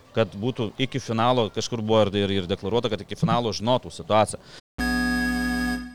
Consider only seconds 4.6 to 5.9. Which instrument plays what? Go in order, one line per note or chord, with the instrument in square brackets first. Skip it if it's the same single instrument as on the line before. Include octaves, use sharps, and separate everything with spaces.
[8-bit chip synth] A#1 B3 G#6